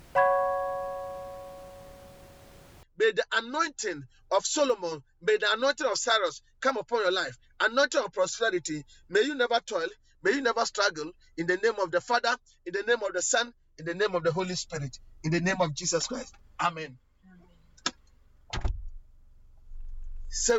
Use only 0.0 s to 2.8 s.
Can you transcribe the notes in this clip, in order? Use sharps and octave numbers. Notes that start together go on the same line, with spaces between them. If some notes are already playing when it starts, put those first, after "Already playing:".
C#5 F#5 B5 C#6 G#6